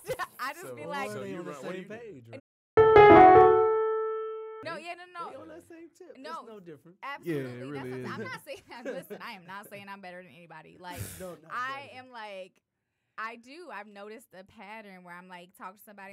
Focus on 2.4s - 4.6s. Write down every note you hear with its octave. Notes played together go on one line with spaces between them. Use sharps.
A4
G#4
E4
F#4
A4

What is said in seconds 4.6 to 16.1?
no, yeah, no, They no, on that same tip. No. it's no different. absolutely. Yeah, it really That's what- I'm not saying. Listen, I am not saying I'm better than anybody. Like No, I better. am like. I do. I've noticed a pattern where I'm like talk to somebody.